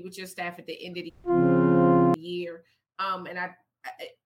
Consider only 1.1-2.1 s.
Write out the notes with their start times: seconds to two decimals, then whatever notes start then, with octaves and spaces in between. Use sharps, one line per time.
1.26 C#3 F3 C4 F4